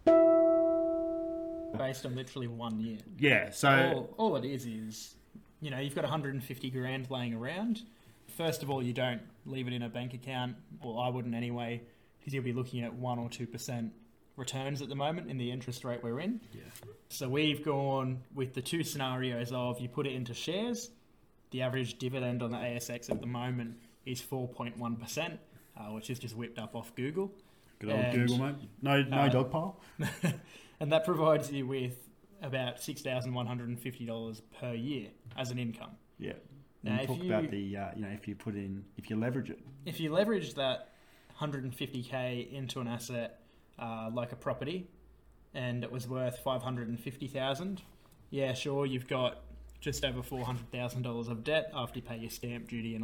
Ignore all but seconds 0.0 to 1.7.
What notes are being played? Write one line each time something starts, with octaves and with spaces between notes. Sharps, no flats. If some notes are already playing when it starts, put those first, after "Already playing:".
E4 F#4 E5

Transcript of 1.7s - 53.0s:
it based on literally one year. yeah so all, all it is is, you know, you've got 150 grand laying around. First of all, you don't leave it in a bank account, or I wouldn't anyway, because you'll be looking at one or two percent returns at the moment in the interest rate we're in. yeah So we've gone with the two scenarios of you put it into shares. The average dividend on the ASX at the moment is 4.1%, uh, which is just whipped up off Google. good old And, Google mate no no uh, dog pile and that provides you with about $6,150 per year as an income. yeah Now, and if talk you- about the uh, you know if you put in if you leverage it If you leverage that 150k into an asset uh, like a property, and it was worth 550,000, yeah, sure, you've got just over four hundred thousand dollars of debt after you pay your stamp duty and